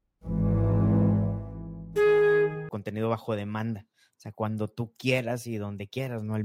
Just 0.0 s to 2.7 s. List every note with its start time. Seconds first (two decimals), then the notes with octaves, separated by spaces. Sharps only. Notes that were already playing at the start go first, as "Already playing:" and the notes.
0.24 G#1 E3
1.96 D#3 G#4